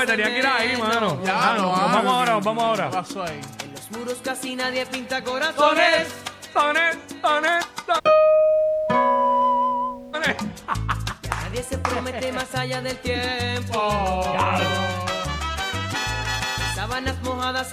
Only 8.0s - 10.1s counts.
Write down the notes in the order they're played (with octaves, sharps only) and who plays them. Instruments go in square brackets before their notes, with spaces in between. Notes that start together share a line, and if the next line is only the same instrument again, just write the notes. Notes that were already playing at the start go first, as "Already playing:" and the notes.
[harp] D#5
[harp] B3 C#5 [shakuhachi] B5